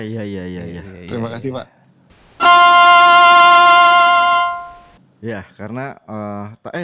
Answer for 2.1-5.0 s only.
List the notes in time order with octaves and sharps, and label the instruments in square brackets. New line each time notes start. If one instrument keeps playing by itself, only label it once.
[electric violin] F5 C6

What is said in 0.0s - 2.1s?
iya iya iya iya. Terima kasih Pak.